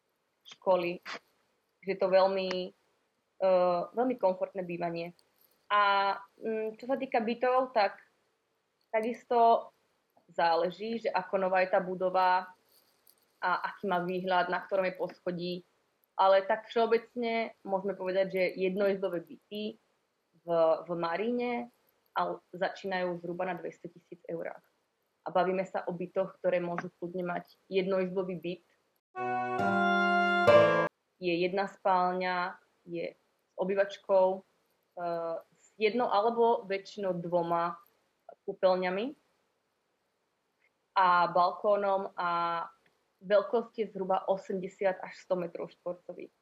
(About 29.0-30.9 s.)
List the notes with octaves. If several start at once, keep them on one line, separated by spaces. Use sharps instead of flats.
B2 F#4
G3 F4 F5
E3 A3 A#3 C5 D5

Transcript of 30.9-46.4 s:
Je jedna spálňa, je s obývačkou, eh, jednou alebo väčšinou dvoma kúpeľňami a balkónom a veľkosť je zhruba 80 až 100 metrov štvorcových.